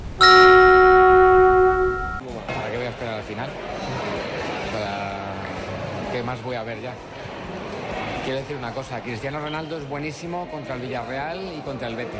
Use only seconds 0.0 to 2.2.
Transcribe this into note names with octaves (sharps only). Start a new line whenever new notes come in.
F#4 E6 F6 A#6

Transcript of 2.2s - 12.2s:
muy mal. ¿Para qué voy a esperar al final? ¿Qué más voy a ver ya? Quiero decir una cosa, Cristiano Ronaldo es buenísimo contra el Villarreal y contra el Betis.